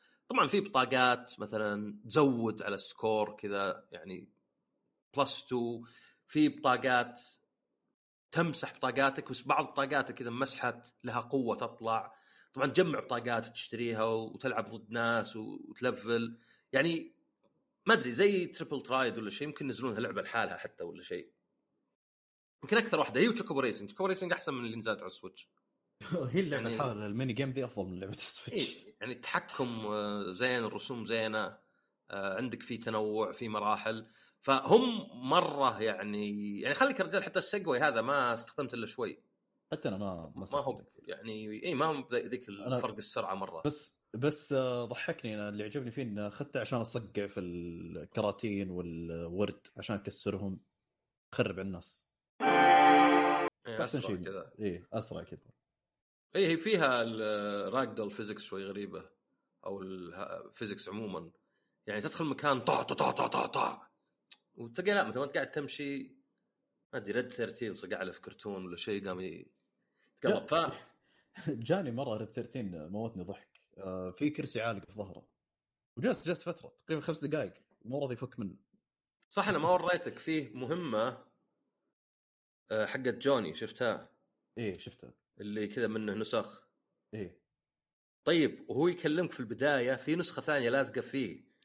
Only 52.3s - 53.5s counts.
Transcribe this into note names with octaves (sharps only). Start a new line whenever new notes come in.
D3 F3 G5